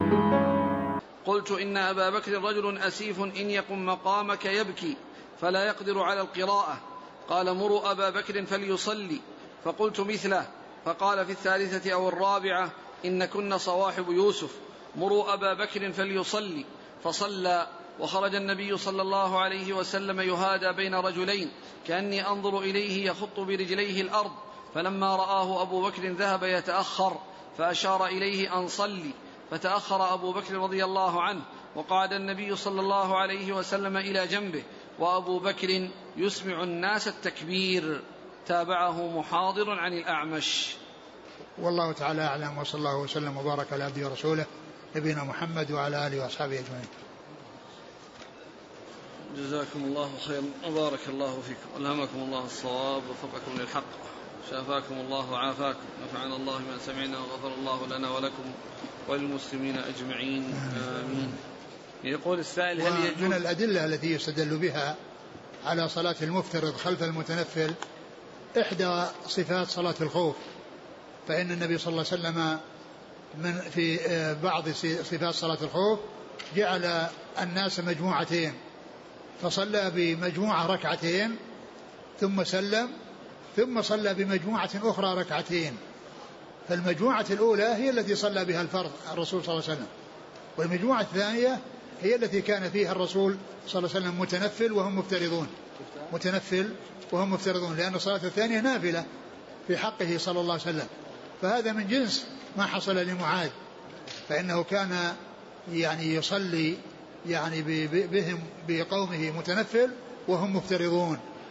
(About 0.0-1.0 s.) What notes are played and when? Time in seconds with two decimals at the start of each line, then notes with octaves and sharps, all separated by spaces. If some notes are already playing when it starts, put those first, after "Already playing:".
Already playing: G2 E3 G#3
0.11 G#3
0.32 C#4